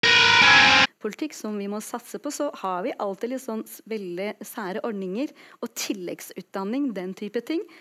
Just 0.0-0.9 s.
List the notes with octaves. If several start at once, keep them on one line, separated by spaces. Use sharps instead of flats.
A#4 B4
C4 C#4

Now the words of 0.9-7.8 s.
politikk som vi må satse på, så har vi alltid litt sånn veldig sære ordninger og tilleggsutdanning, den type ting.